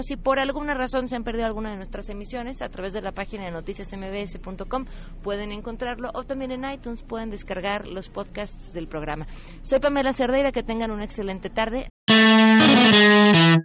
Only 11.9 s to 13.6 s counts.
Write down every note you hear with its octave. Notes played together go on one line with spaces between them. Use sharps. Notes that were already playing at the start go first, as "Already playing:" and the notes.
A3
D#4
C#4
B3
A3
G#3
E3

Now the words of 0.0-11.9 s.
Si por alguna razón se han perdido alguna de nuestras emisiones, a través de la página de noticiasmbs.com pueden encontrarlo o también en iTunes pueden descargar los podcasts del programa. Soy Pamela Cerdeira, que tengan una excelente tarde.